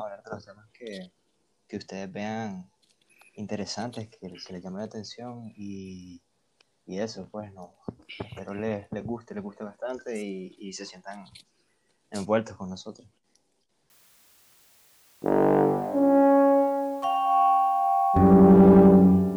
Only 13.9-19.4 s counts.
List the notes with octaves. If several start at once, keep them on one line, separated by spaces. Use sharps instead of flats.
G1
C#4
F5 G5 C#6
F#2 D3 E3 G3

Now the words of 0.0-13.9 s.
a hablar de los temas que, que ustedes vean interesantes, que, que les llamen la atención y y eso, pues, no. Espero les, les guste, les guste bastante y, y se sientan envueltos con nosotros.